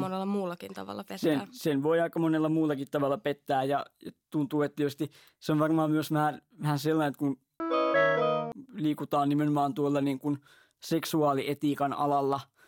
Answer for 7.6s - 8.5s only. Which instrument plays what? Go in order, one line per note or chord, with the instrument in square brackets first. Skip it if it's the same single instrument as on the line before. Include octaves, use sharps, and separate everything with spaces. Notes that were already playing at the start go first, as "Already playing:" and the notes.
Already playing: [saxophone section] E4
C#4 B4 D#5
D#3 C#5 E5
A#3 B4 D#5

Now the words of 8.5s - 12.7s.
liikutaan nimenomaan tuolla niin kuin seksuaalietiikan alalla,